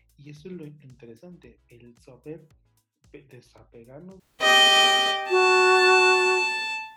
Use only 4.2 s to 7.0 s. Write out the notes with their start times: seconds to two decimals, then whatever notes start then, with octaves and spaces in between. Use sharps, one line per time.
4.42 G4 D#5
5.30 F#4 A5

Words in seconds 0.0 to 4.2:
Y eso es lo interesante, el saber desapegarnos